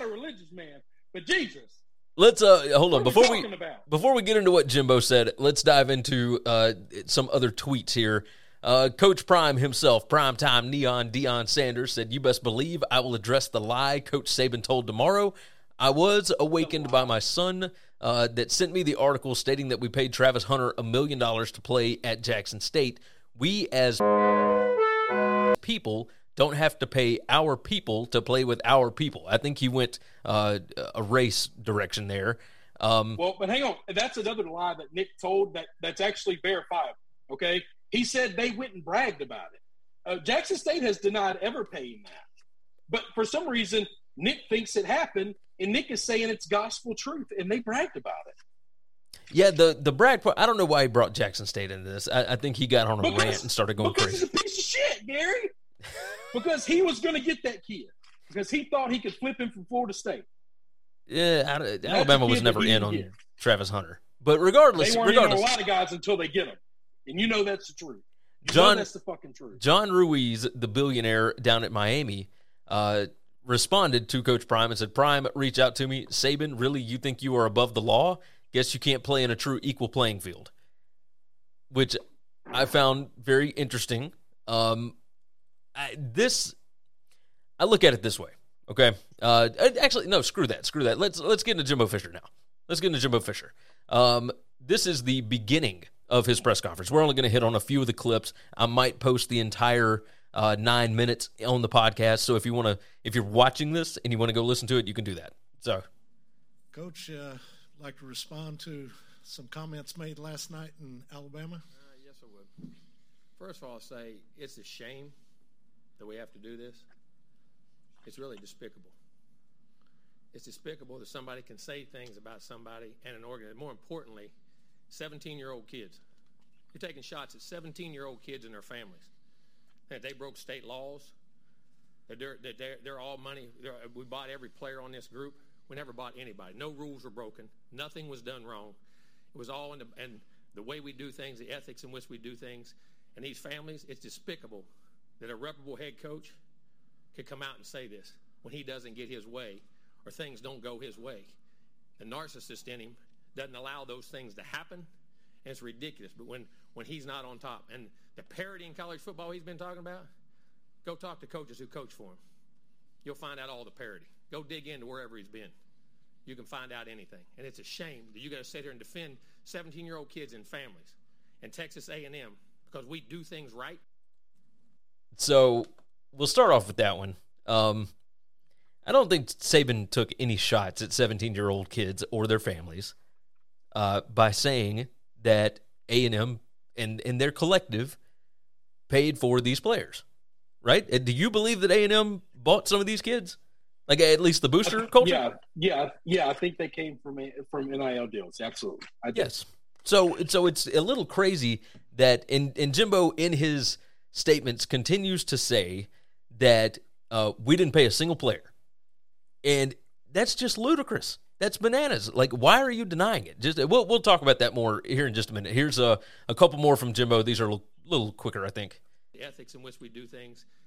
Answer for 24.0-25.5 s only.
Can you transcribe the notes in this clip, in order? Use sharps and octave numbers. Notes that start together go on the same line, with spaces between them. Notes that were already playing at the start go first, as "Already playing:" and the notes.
Already playing: G#2 G#3
B4
C#5
B4
A4
B2 G#3 B4